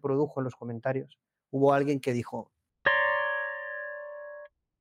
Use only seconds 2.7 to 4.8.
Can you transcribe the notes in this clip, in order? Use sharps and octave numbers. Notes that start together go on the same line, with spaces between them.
C#5 D5 A#5 C6